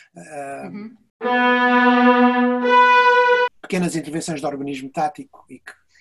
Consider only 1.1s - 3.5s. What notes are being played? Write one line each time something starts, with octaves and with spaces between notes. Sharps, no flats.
B3
B4